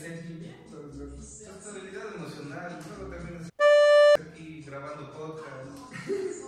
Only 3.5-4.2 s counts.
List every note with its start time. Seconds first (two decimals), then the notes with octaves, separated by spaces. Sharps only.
3.60 D5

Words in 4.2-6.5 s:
aquí grabando podcast.